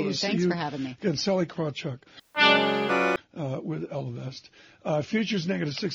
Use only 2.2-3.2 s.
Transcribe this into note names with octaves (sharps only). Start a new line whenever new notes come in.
F#2 C#3 G#3 D4
F#3 C#4 F4 B4 D5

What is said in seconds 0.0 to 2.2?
To see Thanks you. for having me. Again, Sallie Krawcheck